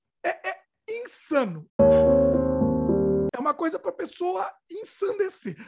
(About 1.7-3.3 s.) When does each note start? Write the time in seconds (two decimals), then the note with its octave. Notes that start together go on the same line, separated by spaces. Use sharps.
1.79 D#2 C#5
2.06 C4
2.33 C4
2.61 D#2
2.89 G3